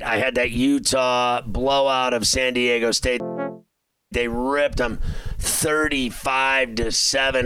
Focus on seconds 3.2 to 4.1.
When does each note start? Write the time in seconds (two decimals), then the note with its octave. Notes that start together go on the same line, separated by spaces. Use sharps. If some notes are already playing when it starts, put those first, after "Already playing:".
Already playing: C3 F3 A3
3.37 C#4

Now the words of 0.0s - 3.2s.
I had that Utah blowout of San Diego State.